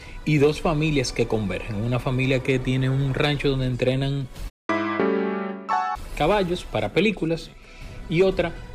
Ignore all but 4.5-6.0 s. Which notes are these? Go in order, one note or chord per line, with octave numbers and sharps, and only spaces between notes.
G#2 E4 D6 B6
G3 A3 C#4 F#4 G4 A4
F#5 G#5 A5 C#6 E6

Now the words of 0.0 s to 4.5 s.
y dos familias que convergen. Una familia que tiene un rancho donde entrenan